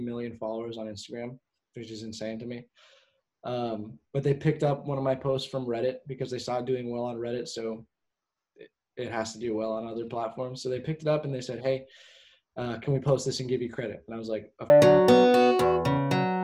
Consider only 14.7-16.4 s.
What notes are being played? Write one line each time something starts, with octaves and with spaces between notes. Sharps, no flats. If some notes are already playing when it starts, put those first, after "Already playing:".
Already playing: D3
F#3
B3
F#4
E2
C#3
F#3